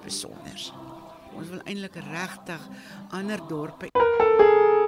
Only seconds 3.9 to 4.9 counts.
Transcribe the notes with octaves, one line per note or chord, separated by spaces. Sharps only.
B4
A#4
A4
G#4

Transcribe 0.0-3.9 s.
besonder ons wil eintlik regtig ander dorpe